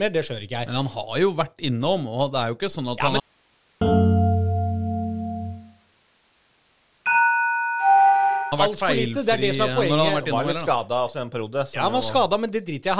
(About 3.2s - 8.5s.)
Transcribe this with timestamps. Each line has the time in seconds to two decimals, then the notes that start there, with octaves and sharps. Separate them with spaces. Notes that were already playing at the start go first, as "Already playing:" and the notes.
3.81 F#2 A3 F5
7.06 A#5 F#6 D#7
7.81 G5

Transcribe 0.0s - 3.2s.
mer, det skjønner ikke jeg. Men han har jo vært innom, og det er jo ikke sånn at Ja, han